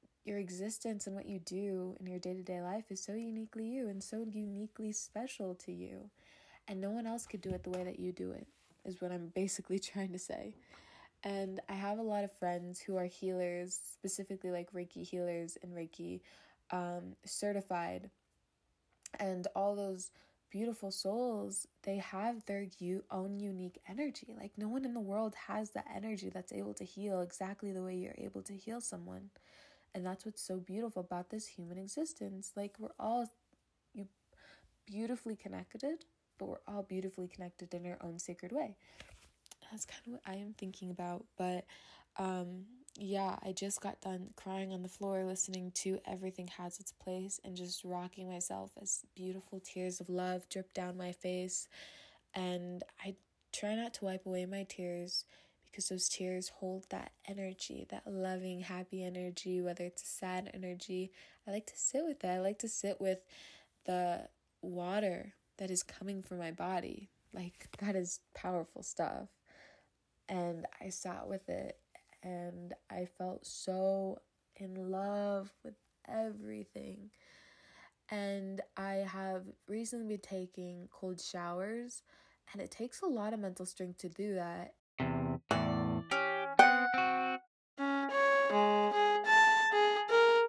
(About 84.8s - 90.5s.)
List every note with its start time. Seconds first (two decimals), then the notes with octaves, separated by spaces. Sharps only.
85.00 E2 C3
85.51 E2 A2 E3 D5
86.11 C#4 G4
86.59 B3 C4 F#5 G5
86.94 C4 F#4
87.79 C#4
88.12 C#5
88.52 G#3
88.93 G#4
89.26 A5
89.73 G#4
90.10 A#4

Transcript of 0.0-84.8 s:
your existence and what you do in your day-to-day life is so uniquely you and so uniquely special to you. And no one else could do it the way that you do it. Is what I'm basically trying to say. And I have a lot of friends who are healers, specifically like Reiki healers and Reiki um, certified. And all those beautiful souls, they have their u- own unique energy. Like, no one in the world has that energy that's able to heal exactly the way you're able to heal someone. And that's what's so beautiful about this human existence. Like, we're all you beautifully connected, but we're all beautifully connected in our own sacred way that's kind of what I am thinking about. But um, yeah, I just got done crying on the floor listening to Everything Has Its Place and just rocking myself as beautiful tears of love drip down my face. And I try not to wipe away my tears because those tears hold that energy, that loving, happy energy, whether it's a sad energy. I like to sit with that. I like to sit with the water that is coming from my body. Like, that is powerful stuff and I sat with it and I felt so in love with everything. And I have recently been taking cold showers, and it takes a lot of mental strength to do that.